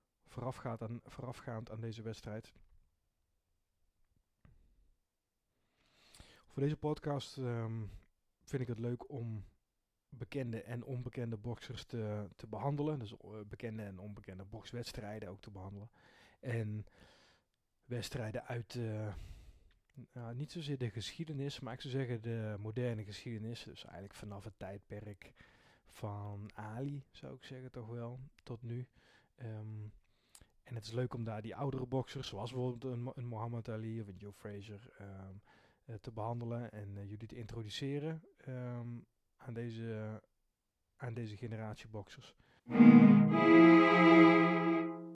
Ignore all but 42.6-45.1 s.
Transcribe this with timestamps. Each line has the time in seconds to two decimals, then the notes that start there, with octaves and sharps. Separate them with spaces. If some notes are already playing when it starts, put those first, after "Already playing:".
42.71 B2 D#3 G#3 A#3 B3
43.31 F3 E4 G#4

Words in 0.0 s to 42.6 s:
Aan, voorafgaand aan deze wedstrijd. Voor deze podcast ehm, vind ik het leuk om bekende en onbekende boxers te, te behandelen. Dus uh, bekende en onbekende boxwedstrijden ook te behandelen. En wedstrijden uit, uh, nou, niet zozeer de geschiedenis, maar ik zou zeggen de moderne geschiedenis. Dus eigenlijk vanaf het tijdperk van Ali, zou ik zeggen toch wel, tot nu. Um, en het is leuk om daar die oudere boxers, zoals bijvoorbeeld een, een Muhammad Ali of een Joe Frazier, uh, te behandelen en uh, jullie te introduceren um, aan, deze, aan deze generatie boxers.